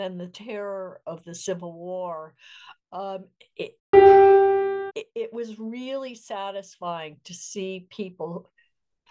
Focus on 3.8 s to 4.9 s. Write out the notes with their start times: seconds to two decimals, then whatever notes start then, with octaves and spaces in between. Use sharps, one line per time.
3.93 G4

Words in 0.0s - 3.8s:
then the terror of the civil war um, it,